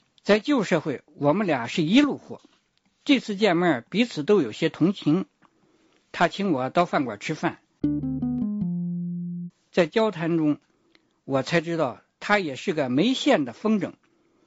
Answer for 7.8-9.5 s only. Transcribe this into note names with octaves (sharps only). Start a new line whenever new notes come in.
D2 D3 D4
C4
B3
G#3
F3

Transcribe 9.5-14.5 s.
在交谈中，我才知道他也是个没线的风筝。